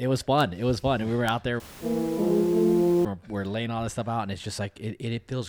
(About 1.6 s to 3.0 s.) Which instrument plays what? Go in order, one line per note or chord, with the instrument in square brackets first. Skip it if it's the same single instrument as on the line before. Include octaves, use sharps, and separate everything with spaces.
[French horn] E3 [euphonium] A#3
[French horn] F3 [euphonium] G#3
[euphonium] A3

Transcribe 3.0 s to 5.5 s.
We're, we're laying all this stuff out, and it's just like it, it, it feels